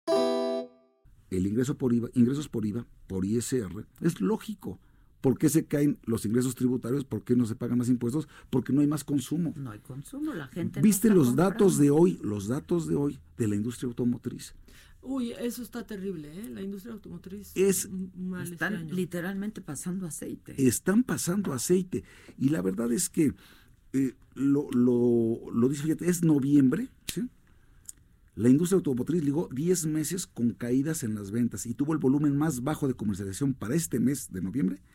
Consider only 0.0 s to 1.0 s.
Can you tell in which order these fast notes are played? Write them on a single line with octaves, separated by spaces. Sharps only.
E4 G4 B3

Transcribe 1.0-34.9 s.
El ingreso por IVA, ingresos por IVA, por ISR. Es lógico. ¿Por qué se caen los ingresos tributarios? ¿Por qué no se pagan más impuestos? Porque no hay más consumo. No hay consumo, la gente. no ¿Viste los comprando. datos de hoy? Los datos de hoy de la industria automotriz. Uy, eso está terrible, ¿eh? La industria automotriz. Es- mal este Están año. literalmente pasando aceite. están pasando aceite. Y la verdad es que eh, lo, lo, lo dice, fíjate, es noviembre, ¿sí? La industria automotriz ligó 10 meses con caídas en las ventas y tuvo el volumen más bajo de comercialización para este mes de noviembre